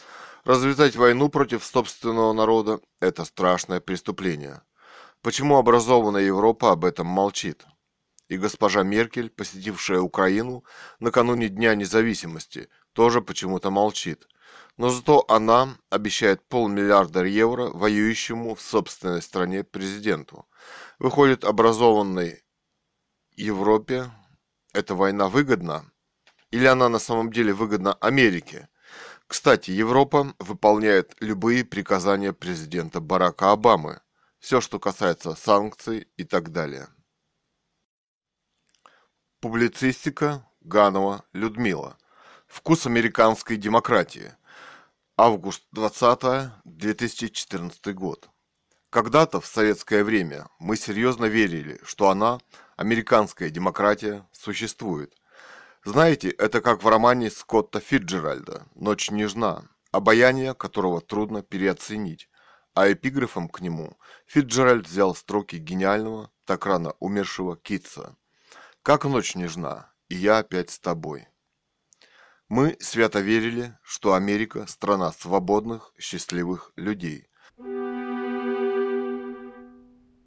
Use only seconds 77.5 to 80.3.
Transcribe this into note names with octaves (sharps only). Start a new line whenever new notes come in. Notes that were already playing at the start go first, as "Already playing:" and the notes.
B3 G4